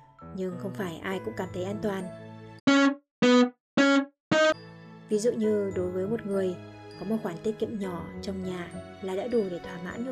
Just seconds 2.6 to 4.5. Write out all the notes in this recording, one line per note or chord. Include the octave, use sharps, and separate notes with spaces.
C#4
B3
C#4
D#4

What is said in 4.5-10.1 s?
Ví dụ như đối với một người có một khoản tiết kiệm nhỏ trong nhà là đã đủ để thỏa mãn nhu